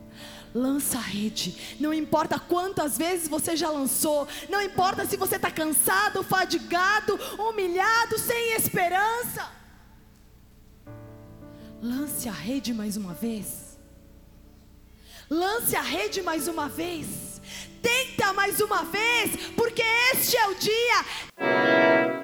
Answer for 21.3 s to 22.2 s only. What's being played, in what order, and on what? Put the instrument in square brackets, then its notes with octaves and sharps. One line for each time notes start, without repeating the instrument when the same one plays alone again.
[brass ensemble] C#2 B2 F#3 A#3 E4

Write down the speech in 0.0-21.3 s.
lança a rede, não importa quantas vezes você já lançou, não importa se você está cansado, fadigado, humilhado, sem esperança. Lance a rede mais uma vez. Lance a rede mais uma vez. Tenta mais uma vez, porque este é o dia,